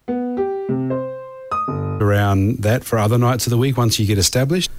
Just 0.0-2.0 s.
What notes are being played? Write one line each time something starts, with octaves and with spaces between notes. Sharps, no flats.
B3
G4
C3
C5
D#6
G1